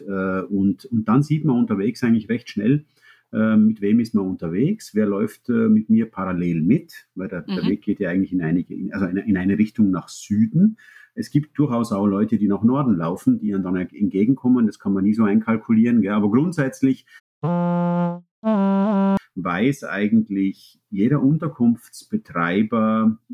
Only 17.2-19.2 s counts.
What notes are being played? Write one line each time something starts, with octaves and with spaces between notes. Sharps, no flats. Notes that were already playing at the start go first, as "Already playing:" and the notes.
D3
F3
A3
G3
A3
G3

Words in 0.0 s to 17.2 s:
Äh, und, und dann sieht man unterwegs eigentlich recht schnell, mit wem ist man unterwegs, wer läuft mit mir parallel mit, weil der, mhm. der Weg geht ja eigentlich in, einige, also in, in eine Richtung nach Süden. Es gibt durchaus auch Leute, die nach Norden laufen, die dann entgegenkommen. Das kann man nie so einkalkulieren. Gell? Aber grundsätzlich